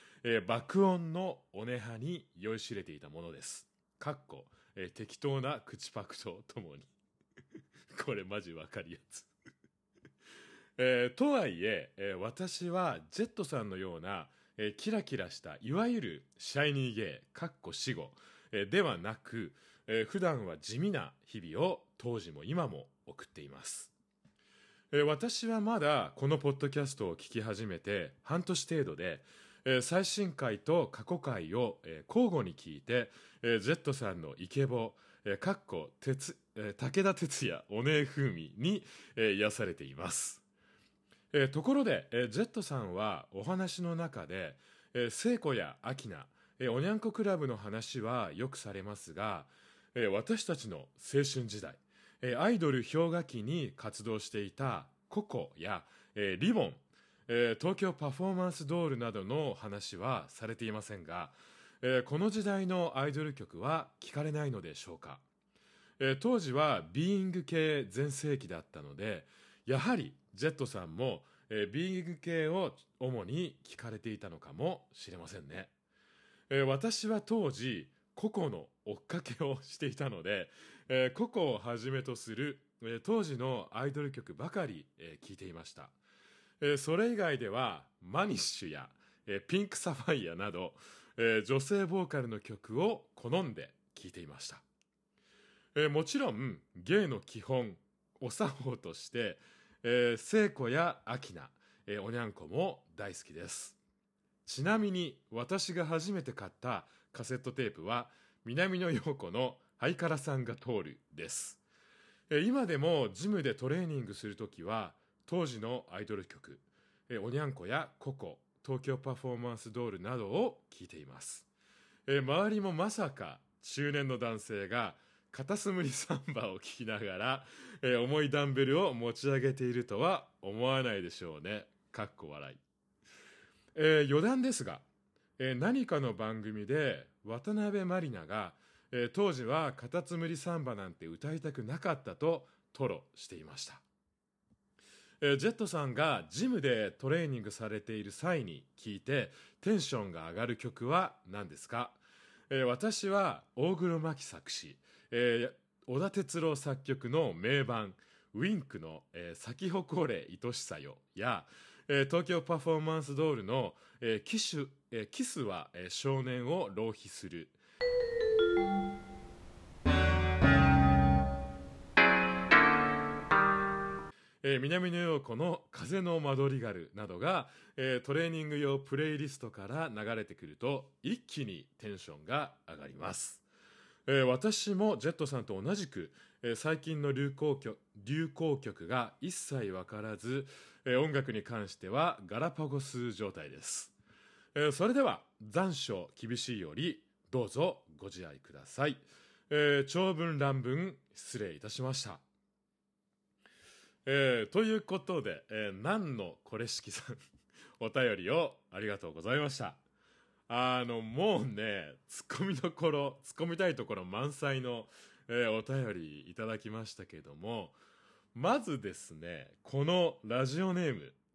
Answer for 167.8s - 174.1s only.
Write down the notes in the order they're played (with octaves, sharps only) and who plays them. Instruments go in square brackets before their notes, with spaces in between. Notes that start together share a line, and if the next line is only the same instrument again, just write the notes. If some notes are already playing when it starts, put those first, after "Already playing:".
[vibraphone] B4
A#4
A4
F4
G3
[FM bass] E2 [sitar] D3 F#3 D4
[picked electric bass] C2 C#4 [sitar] D#3 A3
[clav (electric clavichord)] F#3 C4 E4 G#4 D5
D3 A#3 C#4 D#4 E4 A4
D#3 G3